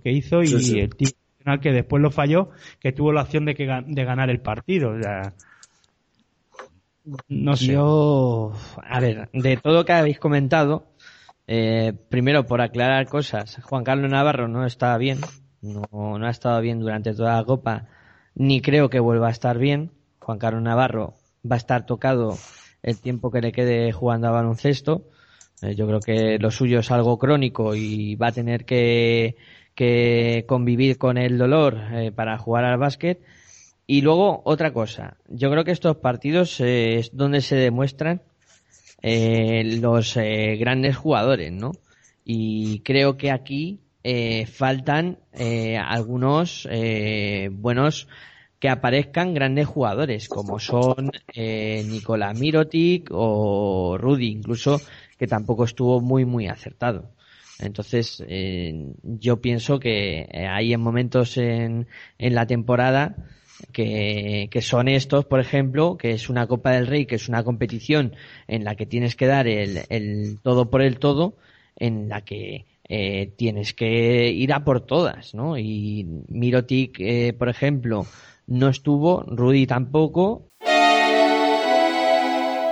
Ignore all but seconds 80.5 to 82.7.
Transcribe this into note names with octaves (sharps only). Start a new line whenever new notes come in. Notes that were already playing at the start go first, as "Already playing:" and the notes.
A3 D4 F#4 A4 D#5 F5
E5 F#5
C4 E4 G#4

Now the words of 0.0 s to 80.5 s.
que hizo y el tiro que después lo falló, que tuvo la opción de, que, de ganar el partido. O sea, no sé. Yo, a ver, de todo lo que habéis comentado, eh, primero por aclarar cosas, Juan Carlos Navarro no está bien, no, no ha estado bien durante toda la copa, ni creo que vuelva a estar bien. Juan Carlos Navarro va a estar tocado el tiempo que le quede jugando a baloncesto. Eh, yo creo que lo suyo es algo crónico y va a tener que, que convivir con el dolor eh, para jugar al básquet y luego, otra cosa. Yo creo que estos partidos eh, es donde se demuestran los grandes jugadores, ¿no? Y creo que aquí faltan algunos buenos que aparezcan grandes jugadores, como son Nicolás Mirotic o Rudy, incluso, que tampoco estuvo muy, muy acertado. Entonces, yo pienso que hay en momentos en, en la temporada que, que, son estos, por ejemplo, que es una Copa del Rey, que es una competición en la que tienes que dar el, el todo por el todo, en la que eh, tienes que ir a por todas, ¿no? Y Mirotic, eh, por ejemplo, no estuvo, Rudy tampoco,